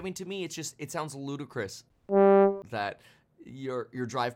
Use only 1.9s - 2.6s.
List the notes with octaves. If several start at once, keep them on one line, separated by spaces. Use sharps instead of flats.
G3